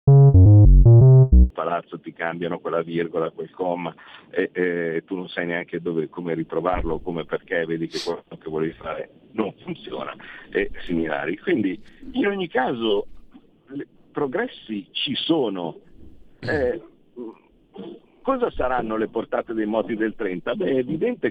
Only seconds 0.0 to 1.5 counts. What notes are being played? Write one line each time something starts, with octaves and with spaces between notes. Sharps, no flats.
C#3
F#2
G#2
F#1
A#2
C3
B1